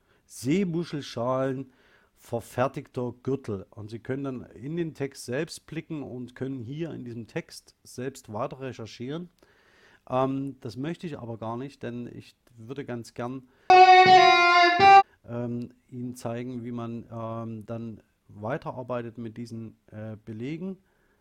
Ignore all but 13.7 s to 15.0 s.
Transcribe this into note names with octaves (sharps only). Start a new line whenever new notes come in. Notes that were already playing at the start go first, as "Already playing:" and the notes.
Already playing: F#4
F#4
F4
G4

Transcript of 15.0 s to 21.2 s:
ähm, Ihnen zeigen, wie man ähm, dann weiterarbeitet mit diesen äh, Belegen.